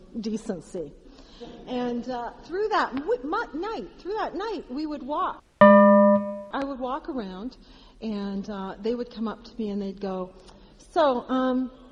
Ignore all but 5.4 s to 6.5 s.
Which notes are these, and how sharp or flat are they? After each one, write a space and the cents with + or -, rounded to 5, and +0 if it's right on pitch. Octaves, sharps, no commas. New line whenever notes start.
G#3 +0 D5 +35 B5 +0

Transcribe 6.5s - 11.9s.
I would walk around, and uh, they would come up to me and they'd go, "So, um,